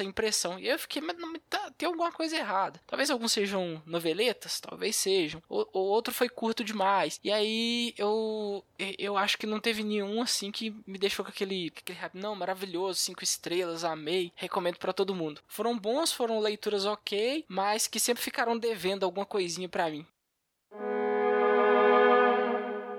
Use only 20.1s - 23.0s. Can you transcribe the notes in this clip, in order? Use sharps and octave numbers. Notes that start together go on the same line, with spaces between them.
G#3 B3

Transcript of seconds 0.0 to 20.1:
impressão. E eu fiquei, mas não, tá, tem alguma coisa errada. Talvez alguns sejam noveletas, talvez sejam. O, o outro foi curto demais. E aí eu eu acho que não teve nenhum assim que me deixou com aquele, aquele não, maravilhoso, cinco estrelas, amei, recomendo para todo mundo. Foram bons, foram leituras ok, mas que sempre ficaram devendo alguma coisinha para mim.